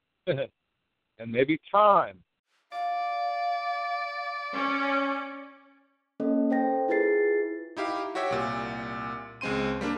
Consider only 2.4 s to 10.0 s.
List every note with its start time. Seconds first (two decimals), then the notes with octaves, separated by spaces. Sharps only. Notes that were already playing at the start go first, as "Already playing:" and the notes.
2.72 D5 F5
4.53 C#4
6.20 A#3 C#4 A4 D#5
6.50 A4 C5 G5 A#6
6.88 E4 F4 G#4 B4 A6 C7
7.77 D#4 E4 G4 F5
8.15 F#4 G4 C#5 E5 G5
8.31 C2 A#2
9.41 C#2 G#3 C4 C6 D#7
9.81 G3 A#3 D4